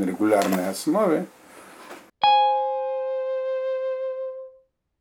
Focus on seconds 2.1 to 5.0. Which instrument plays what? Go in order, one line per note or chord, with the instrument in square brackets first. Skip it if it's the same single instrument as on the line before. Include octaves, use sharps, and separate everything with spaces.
[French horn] C5 [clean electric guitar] G#5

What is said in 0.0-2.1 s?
регулярной основе,